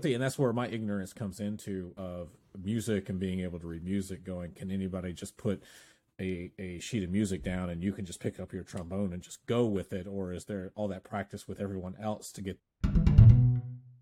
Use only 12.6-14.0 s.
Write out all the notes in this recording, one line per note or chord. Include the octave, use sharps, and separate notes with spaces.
D3
E3
D3
A2
B2